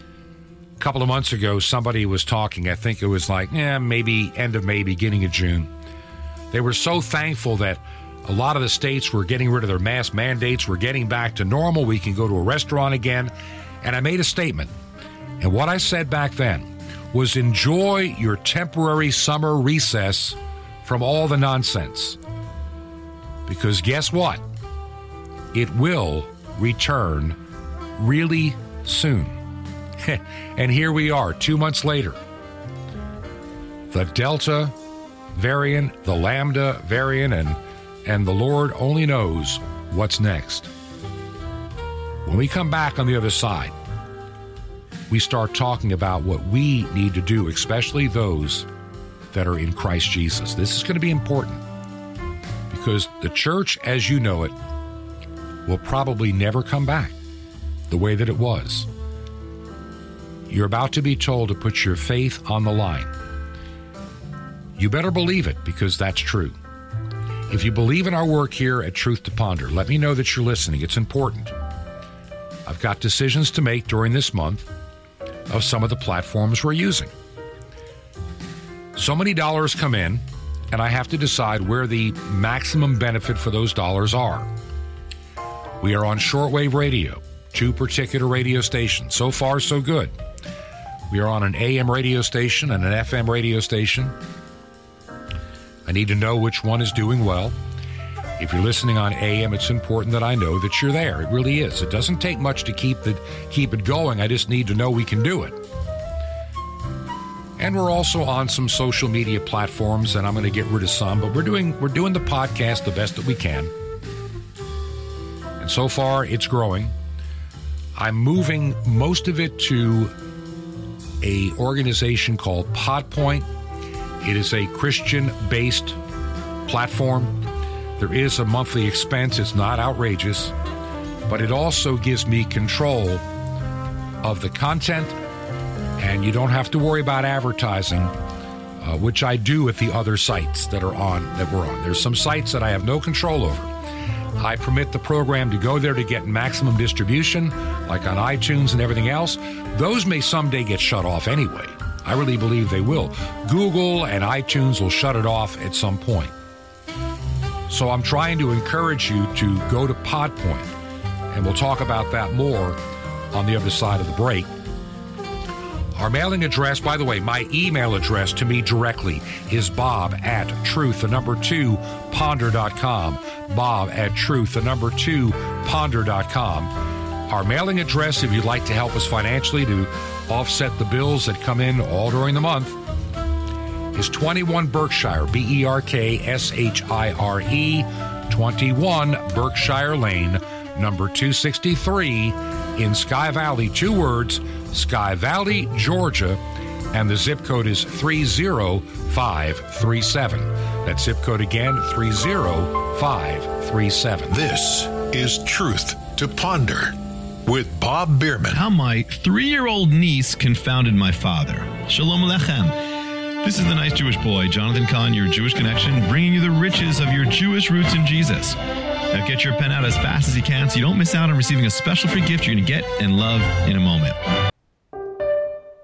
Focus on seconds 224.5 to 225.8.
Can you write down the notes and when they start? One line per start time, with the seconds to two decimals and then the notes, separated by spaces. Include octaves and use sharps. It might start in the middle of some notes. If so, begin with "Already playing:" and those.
224.93 G4
225.20 D5